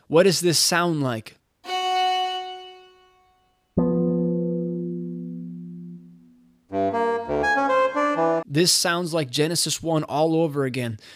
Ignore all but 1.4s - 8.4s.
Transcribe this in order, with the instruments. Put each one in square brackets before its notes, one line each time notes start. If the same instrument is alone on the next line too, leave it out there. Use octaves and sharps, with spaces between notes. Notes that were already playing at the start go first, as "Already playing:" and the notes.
[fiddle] F#4 F#5
[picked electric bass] F3 B3
[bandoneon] G2
A#3
D2
G#5
C#4
C5
D4
E3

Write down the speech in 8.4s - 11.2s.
This sounds like Genesis 1 all over again.